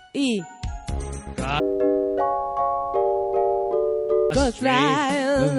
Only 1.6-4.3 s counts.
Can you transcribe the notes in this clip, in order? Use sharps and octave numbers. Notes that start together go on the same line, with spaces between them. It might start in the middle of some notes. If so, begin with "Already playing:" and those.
Already playing: D4 G4 B4 D#5
D4 G4 B4 D#5
C#5 F5 G#5 C#6
C#5 F5 G#5 C#6
G4 A#4 D5 F5 G#5
G4 A#4 D5 F5 G#5
F#4 A4 D5
F#4 A4 D5